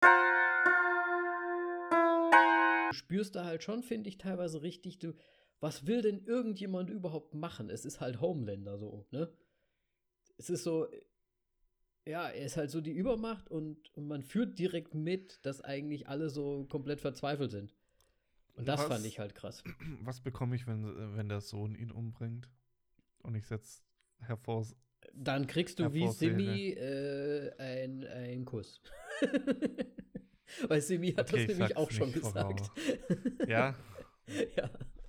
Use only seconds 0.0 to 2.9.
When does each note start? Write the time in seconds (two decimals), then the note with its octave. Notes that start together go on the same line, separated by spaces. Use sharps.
0.02 F4 C5 F#5 A#5
0.66 F4
1.91 E4
2.32 C5 F#5 G#5 A#5